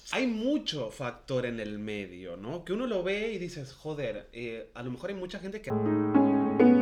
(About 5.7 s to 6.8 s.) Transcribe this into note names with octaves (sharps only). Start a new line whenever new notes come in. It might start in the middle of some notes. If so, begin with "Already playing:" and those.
Already playing: A2 G#3
D#4
G#3 C#4
A2
B3